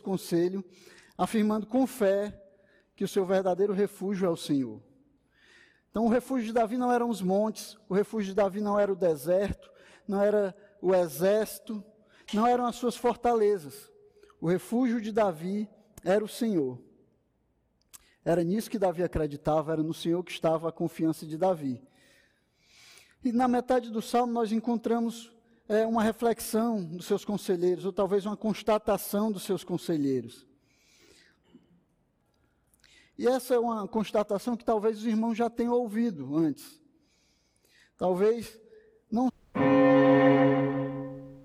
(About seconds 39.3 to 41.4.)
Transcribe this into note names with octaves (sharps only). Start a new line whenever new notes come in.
C#3 C4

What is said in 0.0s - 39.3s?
conselho, afirmando com fé que o seu verdadeiro refúgio é o Senhor. Então, o refúgio de Davi não eram os montes, o refúgio de Davi não era o deserto, não era o exército, não eram as suas fortalezas. O refúgio de Davi era o Senhor. Era nisso que Davi acreditava, era no Senhor que estava a confiança de Davi. E na metade do salmo nós encontramos é, uma reflexão dos seus conselheiros, ou talvez uma constatação dos seus conselheiros. E essa é uma constatação que talvez os irmãos já tenham ouvido antes. Talvez não